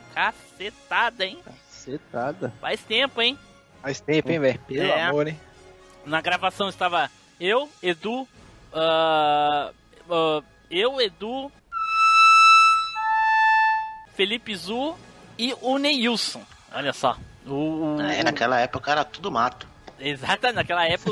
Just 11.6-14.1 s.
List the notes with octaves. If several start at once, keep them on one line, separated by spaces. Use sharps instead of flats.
E6
A5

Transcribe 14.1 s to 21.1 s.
Felipe Zu e o Neilson. Olha só. O, o- É, naquela época era tudo mato. Exata, naquela época